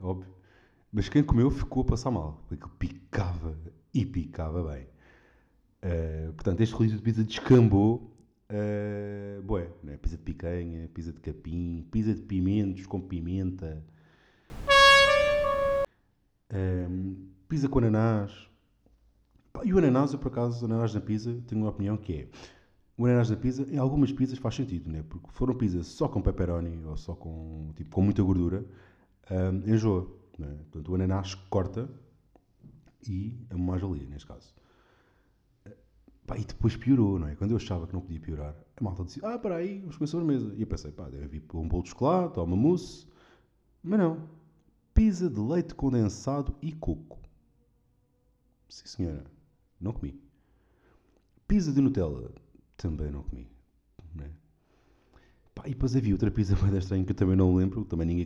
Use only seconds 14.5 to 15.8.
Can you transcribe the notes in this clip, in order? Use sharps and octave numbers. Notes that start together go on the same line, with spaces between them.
C#5
D5
C#5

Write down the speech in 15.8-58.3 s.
um, pizza com ananás. E o ananás, eu por acaso, ananás na pizza, tenho uma opinião que é o ananás na pizza, em algumas pizzas faz sentido, né? porque foram pizzas só com pepperoni ou só com, tipo, com muita gordura, um, enjoa. Né? Portanto, o ananás corta e a mais-valia, neste caso. Pá, e depois piorou, não é? Quando eu achava que não podia piorar, a malta disse: Ah, para aí, vamos comer sobremesa. E eu pensei: pá, deve vir um bolo de chocolate ou uma mousse. Mas não. Pizza de leite condensado e coco. Sim, senhora. Não comi. Pizza de Nutella. Também não comi. Não é? Pá, e depois havia outra pizza bem estranha que eu também não lembro, também ninguém